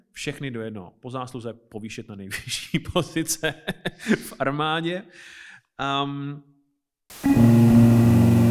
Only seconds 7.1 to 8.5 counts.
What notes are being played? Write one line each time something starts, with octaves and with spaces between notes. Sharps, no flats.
C#4
A#2 C#3 A#3
G#1 A#2 A#3
F#2